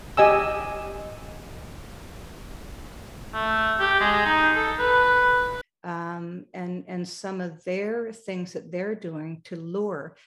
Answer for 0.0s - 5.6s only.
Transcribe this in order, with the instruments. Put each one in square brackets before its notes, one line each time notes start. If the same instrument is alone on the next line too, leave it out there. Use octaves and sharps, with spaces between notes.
[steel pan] G4 D#5 G#5 E6
[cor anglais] A3
G4
G#3
D#4
A4
B4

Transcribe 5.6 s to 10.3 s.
um, and and some of their things that they're doing to lure.